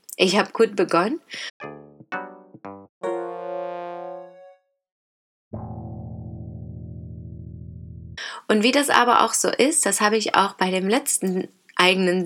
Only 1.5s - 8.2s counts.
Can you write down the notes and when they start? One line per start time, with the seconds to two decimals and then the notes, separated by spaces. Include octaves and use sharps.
1.60 D2 G#4 D5 G#5
2.12 F#3 G3 B3 D4 F#4
2.65 G2
3.03 F3 F4 A#4 C#5 F#5
5.53 E1 A2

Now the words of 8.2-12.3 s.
und wie das aber auch so ist, das habe ich auch bei dem letzten eigenen